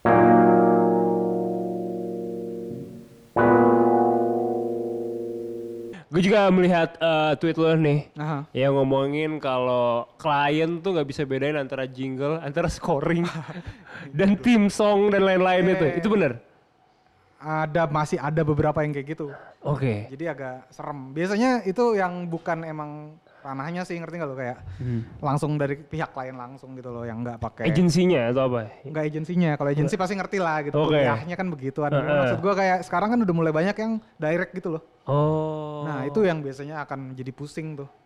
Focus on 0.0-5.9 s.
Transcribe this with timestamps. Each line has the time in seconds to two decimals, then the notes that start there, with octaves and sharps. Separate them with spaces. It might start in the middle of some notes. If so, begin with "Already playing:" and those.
0.05 A#2 F#3 A#3 D#4
3.36 A#2 G#3 B3 F#4 B4